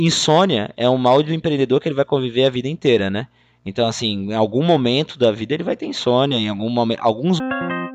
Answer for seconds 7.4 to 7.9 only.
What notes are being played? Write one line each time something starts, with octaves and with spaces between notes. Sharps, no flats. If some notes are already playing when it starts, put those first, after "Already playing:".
Already playing: C4
C#5 F5
F3
C5 D#5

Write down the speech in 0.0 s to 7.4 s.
Insônia é um mal do empreendedor que ele vai conviver a vida inteira, né? Então, assim, em algum momento da vida ele vai ter insônia, em algum momento, alguns